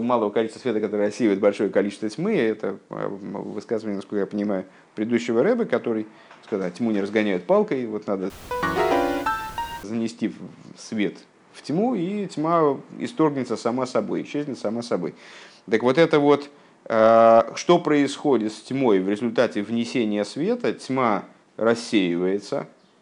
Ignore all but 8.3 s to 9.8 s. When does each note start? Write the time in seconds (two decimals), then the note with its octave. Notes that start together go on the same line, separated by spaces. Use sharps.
8.51 B4
8.62 F#2 E3 C#6 D6 F#6 A#6
8.76 F4 F#4 G#4 A#4 E5 A#5
8.91 C#4 D4 F4 B4 G5
9.26 A5 E6 G6
9.58 A#5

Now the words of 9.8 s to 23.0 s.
занести свет в тьму, и тьма исторгнется сама собой, исчезнет сама собой. Так вот это вот, Э, что происходит с тьмой в результате внесения света? Тьма рассеивается